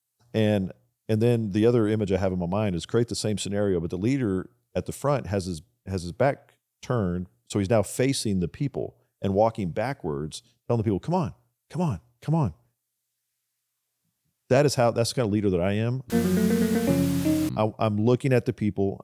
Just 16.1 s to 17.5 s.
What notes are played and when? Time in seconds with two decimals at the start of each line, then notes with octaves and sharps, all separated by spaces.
16.12 F#2 F3 A#3
16.25 F#3
16.37 A3
16.50 A#3
16.62 A3
16.75 A#3
16.87 F#2 C#3 F3 C#4
17.25 D#4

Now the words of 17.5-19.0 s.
I, I'm looking at the people.